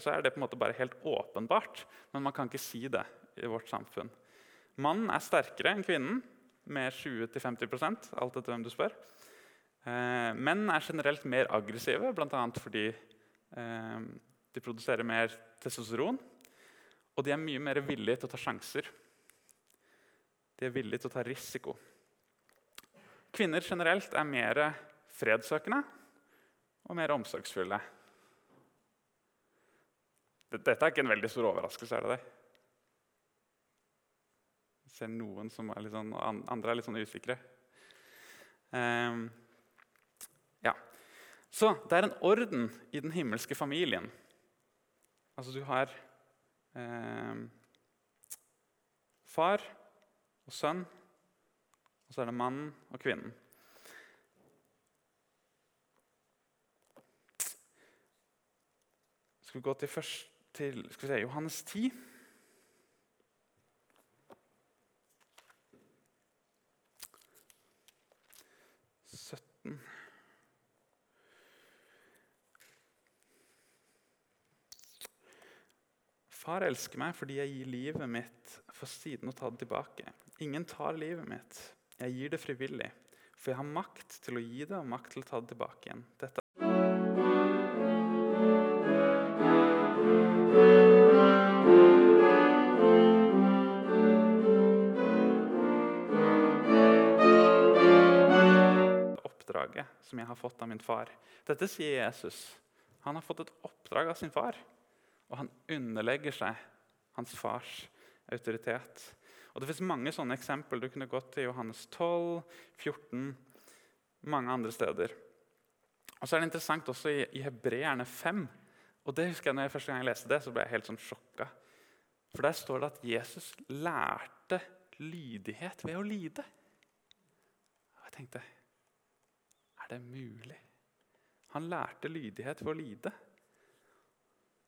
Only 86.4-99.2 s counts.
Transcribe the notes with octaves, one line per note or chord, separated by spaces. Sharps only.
F#3 A3 C#4 E4
G3 B3 D4 F#4
F3 A3 C#4
F#3 A3 D4
E3 G#3 C#4 G#4
E3 G#3 B3 D4 G#4
D3 F3 A3
D3 F#3 B3 A4
G3 C4
D3 F3 G#3 C4
F#3 B3 D4 G#4
F3 A3 C4 A4
G3 C4
F#3 A3 D4 G4
G3 C4 A4
D#3 F#3 A3 C4 B4
F3 A#3 D4
D#3 G#3 B3 D4
E3 A3 C#4 D5
F3 A3 C#4 D#5
F3 G#3 C#4 D5
F#3 A#3 D4 F#5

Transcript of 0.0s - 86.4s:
så er det på en måte bare helt åpenbart, men man kan ikke si det i vårt samfunn. Mannen er sterkere enn kvinnen med 20-50 alt etter hvem du spør. Eh, menn er generelt mer aggressive, bl.a. fordi eh, de produserer mer testosteron. Og de er mye mer villige til å ta sjanser. De er villige til å ta risiko. Kvinner generelt er mer fredssøkende og mer omsorgsfulle. Dette er ikke en veldig stor overraskelse, er det det? Jeg ser noen som er litt sånn, andre er litt sånn usikre. Um, ja. Så det er en orden i den himmelske familien. Altså du har eh, far og sønn, og så er det mannen og kvinnen. Skal vi gå til, først, til skal vi se, Johannes 10? Far elsker meg fordi jeg gir livet mitt for siden å ta det tilbake. Ingen tar livet mitt. Jeg gir det frivillig. For jeg har makt til å gi det og makt til å ta det tilbake igjen. Dette